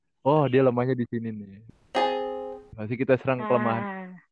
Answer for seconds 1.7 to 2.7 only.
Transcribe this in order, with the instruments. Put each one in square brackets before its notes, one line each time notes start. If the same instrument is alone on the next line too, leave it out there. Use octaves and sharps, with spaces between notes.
[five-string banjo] C4 G#4 A5